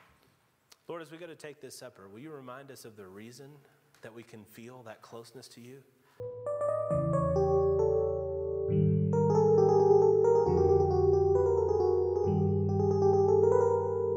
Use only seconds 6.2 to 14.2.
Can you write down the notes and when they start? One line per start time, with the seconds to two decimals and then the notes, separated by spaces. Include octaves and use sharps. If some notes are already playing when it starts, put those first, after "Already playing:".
Already playing: A2 B4
6.46 D5
6.61 D5
6.69 D#5
6.91 E2 C#3 E3 D5
7.13 C#5
7.36 G4
7.79 A4
8.68 G#2 D#3 G3
9.13 A#4
9.30 G#4
9.35 A4
9.58 G4
9.69 G#4
9.80 G4
9.91 G#4
10.02 A4
10.24 A#4
10.35 G#4
10.46 F2 D3 F3 F#4
10.57 G4
10.69 G4
10.80 G4
10.91 F#4
11.13 G4
11.35 B4
11.46 A#4
11.57 A4
11.69 G#4
11.80 F#4
12.16 G#4
12.24 G2 D#3 G3 G4
12.69 G4
12.80 G#4
12.91 G#4
13.02 G4
13.13 G#4
13.28 A4
13.43 A#4
13.52 B4
13.61 A#4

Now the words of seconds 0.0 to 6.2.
Lord, as we go to take this supper, will you remind us of the reason that we can feel that closeness to you?